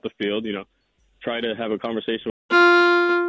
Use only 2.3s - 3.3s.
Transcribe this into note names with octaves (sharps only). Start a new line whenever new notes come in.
F4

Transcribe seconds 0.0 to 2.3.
the field, you know, try to have a conversation